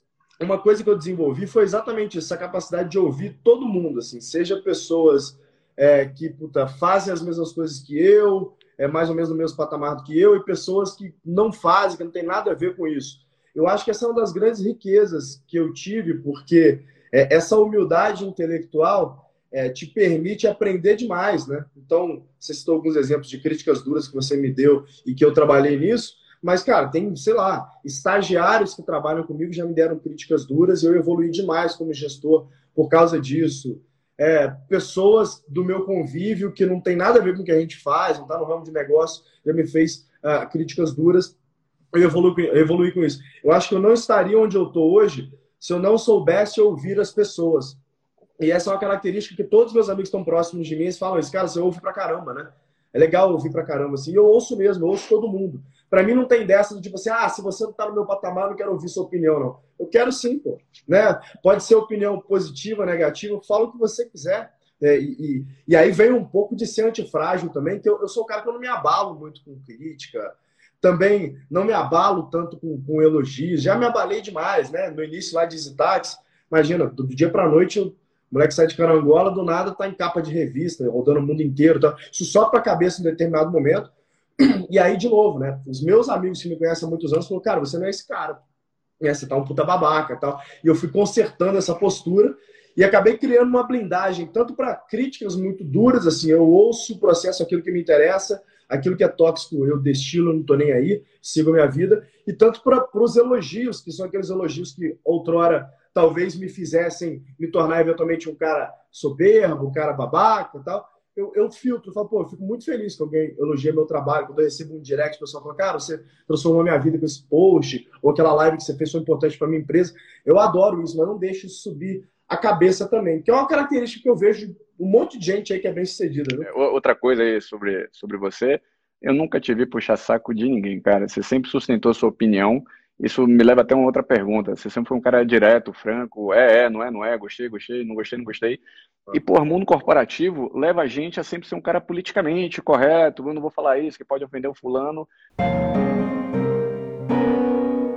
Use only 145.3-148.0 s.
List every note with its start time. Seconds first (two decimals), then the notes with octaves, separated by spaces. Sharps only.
145.39 D#2 C3 F3 G3 F5
145.74 G3 B3 C#4 G#4 D#5
145.99 C4
146.33 C3 G3 A#4
147.09 B3 C#4 F#4 A#4 B4 D#5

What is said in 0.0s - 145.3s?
uma coisa que eu desenvolvi foi exatamente isso, essa capacidade de ouvir todo mundo, assim, seja pessoas é, que puta, fazem as mesmas coisas que eu, é mais ou menos no mesmo patamar do que eu, e pessoas que não fazem, que não tem nada a ver com isso. Eu acho que essa é uma das grandes riquezas que eu tive, porque é, essa humildade intelectual é, te permite aprender demais, né? Então, você citou alguns exemplos de críticas duras que você me deu e que eu trabalhei nisso, mas, cara, tem, sei lá, estagiários que trabalham comigo já me deram críticas duras e eu evolui demais como gestor por causa disso. É, pessoas do meu convívio que não tem nada a ver com o que a gente faz, não está no ramo de negócio, já me fez uh, críticas duras. Eu evolui, eu evolui com isso. Eu acho que eu não estaria onde eu estou hoje se eu não soubesse ouvir as pessoas. E essa é uma característica que todos os meus amigos estão próximos de mim, eles falam, esse cara, você ouve pra caramba, né? É legal ouvir pra caramba, assim. E eu ouço mesmo, eu ouço todo mundo. Pra mim não tem dessa do tipo assim, ah, se você não tá no meu patamar, eu não quero ouvir sua opinião, não. Eu quero sim, pô. Né? Pode ser opinião positiva, negativa, fala o que você quiser. É, e, e, e, aí vem um pouco de ser antifrágil também, que eu, eu sou um cara que eu não me abalo muito com crítica, também não me abalo tanto com, com elogios, já me abalei demais, né? No início lá de Zitax, imagina, do dia para noite eu o moleque sai de carangola, do nada tá em capa de revista, rodando o mundo inteiro. Tá? Isso só para a cabeça em determinado momento. E aí, de novo, né? Os meus amigos que me conhecem há muitos anos falaram, cara, você não é esse cara. É, você tá um puta babaca tal. E eu fui consertando essa postura. E acabei criando uma blindagem, tanto para críticas muito duras, assim, eu ouço, processo aquilo que me interessa, aquilo que é tóxico eu destilo, não estou nem aí, sigo a minha vida, e tanto para os elogios, que são aqueles elogios que outrora talvez me fizessem me tornar eventualmente um cara soberbo, um cara babaca e tal. Eu, eu filtro, falo, pô, eu fico muito feliz que alguém elogia meu trabalho, quando eu recebo um direct, o pessoal fala, cara, você transformou minha vida com esse post, ou aquela live que você fez foi importante para minha empresa. Eu adoro isso, mas não deixo isso subir a cabeça também, que é uma característica que eu vejo um monte de gente aí que é bem sucedida. Né? Outra coisa aí sobre, sobre você, eu nunca te vi puxar saco de ninguém, cara. Você sempre sustentou sua opinião. Isso me leva até uma outra pergunta. Você sempre foi um cara direto, franco, é, é, não é, não é, gostei, gostei, não gostei, não gostei. E, por mundo corporativo leva a gente a sempre ser um cara politicamente correto, eu não vou falar isso, que pode ofender o fulano.